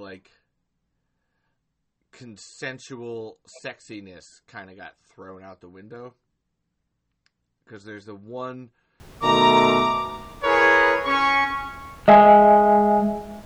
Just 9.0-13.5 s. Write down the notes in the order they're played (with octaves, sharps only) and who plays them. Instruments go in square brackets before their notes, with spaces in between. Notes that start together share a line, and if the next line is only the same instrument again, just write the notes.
[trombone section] B2 D#3 A3 [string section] A#5 [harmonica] D6
[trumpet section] E4 G#4 A#4 B4 C#5
C#4 C#6
[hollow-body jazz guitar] G#3 [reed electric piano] D#5 E5 G#5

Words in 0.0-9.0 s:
like consensual sexiness kind of got thrown out the window. Because there's the one